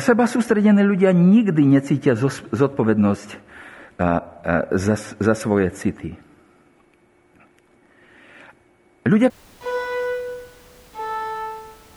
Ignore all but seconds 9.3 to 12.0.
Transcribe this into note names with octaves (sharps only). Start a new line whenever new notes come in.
B4
A4